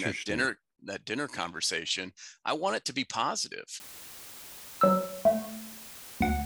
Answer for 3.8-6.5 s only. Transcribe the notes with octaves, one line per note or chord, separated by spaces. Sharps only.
F#3 E6
A3
D2 F#5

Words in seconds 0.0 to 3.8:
that dinner that dinner conversation i want it to be positive